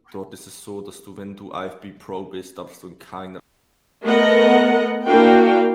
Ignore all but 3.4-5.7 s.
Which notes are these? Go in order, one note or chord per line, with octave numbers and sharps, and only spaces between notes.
A3 B3 A4 A#4 D#5 F#5
A#3 D4 E4 F#4 F5 G5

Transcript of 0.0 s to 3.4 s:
dort ist es so, dass du, wenn du IFB Pro bist, darfst du in keiner